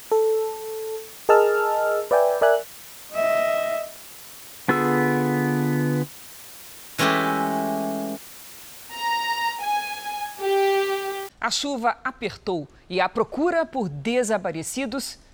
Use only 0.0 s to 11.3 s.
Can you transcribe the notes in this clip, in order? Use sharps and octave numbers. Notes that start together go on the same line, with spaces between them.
A4
G#4 A#4 D#5 A5 E6 F6
B4 D5 E5 G5 G#5
A#4 D5 E5 G#5 F#6
D#5 E5
D3 B3 F4 G#4 E6
E3 G#3 A3 C#4 G4 E5
A#5
G#5
G4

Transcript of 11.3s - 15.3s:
A chuva apertou e a procura por desaparecidos